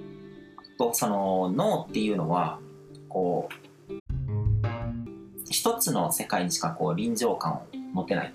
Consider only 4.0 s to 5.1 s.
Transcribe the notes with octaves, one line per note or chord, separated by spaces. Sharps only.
C3
G#2
G#2
A#2
A#2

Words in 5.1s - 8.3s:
一つの世界にしかこう臨場感を持てない。